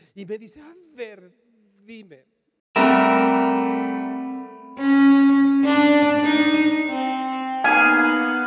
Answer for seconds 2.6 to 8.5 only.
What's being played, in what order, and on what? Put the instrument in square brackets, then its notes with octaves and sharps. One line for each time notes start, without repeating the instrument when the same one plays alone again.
[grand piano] G3 A3 [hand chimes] C4 B5 [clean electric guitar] A#4 E5
[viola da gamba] C#4
D4
D#4
[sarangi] C4
[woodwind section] A#3 D#4 G#4 [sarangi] B3 [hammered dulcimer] F5 [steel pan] G#5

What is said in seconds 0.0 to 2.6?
Y me dice, a ver, dime,